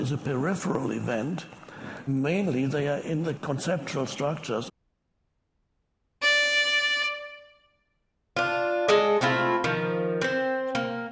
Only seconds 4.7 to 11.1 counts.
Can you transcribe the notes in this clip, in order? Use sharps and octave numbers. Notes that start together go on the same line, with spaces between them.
D5
D4 F4
G#3 G#4 A4 D#5
A3 C4 E4 F4
D#3 F3
C4 C5
A#3